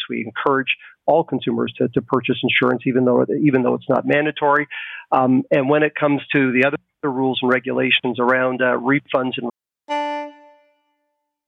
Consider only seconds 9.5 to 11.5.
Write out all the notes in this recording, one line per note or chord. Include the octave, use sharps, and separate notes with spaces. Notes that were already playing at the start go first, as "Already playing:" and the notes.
D4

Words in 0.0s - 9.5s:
We encourage all consumers to, to purchase insurance, even though even though it's not mandatory. Um, and when it comes to the other rules and regulations around uh, refunds and